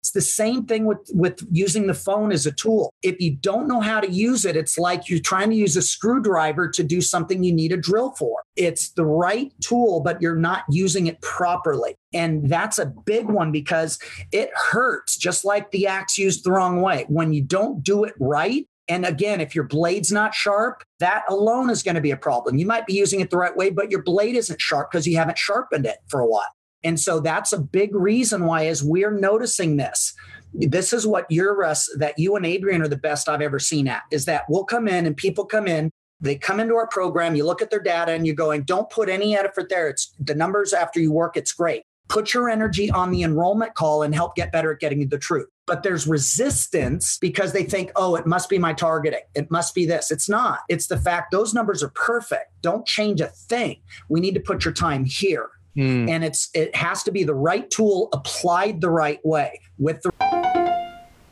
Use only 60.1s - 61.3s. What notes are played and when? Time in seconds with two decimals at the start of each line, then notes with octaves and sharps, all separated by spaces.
60.21 G5
60.32 F4
60.43 F#5
60.55 F4
60.66 F5